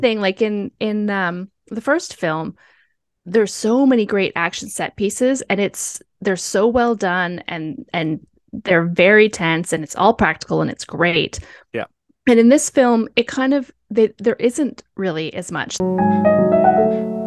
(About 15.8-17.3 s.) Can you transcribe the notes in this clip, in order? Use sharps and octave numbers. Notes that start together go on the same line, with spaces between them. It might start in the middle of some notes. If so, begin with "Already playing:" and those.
Already playing: F#3
G#2 G#5
D#5
F#3
E5
F#5
A3 E5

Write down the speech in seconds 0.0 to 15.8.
thing. Like in in um, the first film, there's so many great action set pieces and it's they're so well done and and they're very tense and it's all practical and it's great. Yeah. And in this film, it kind of they, there isn't really as much.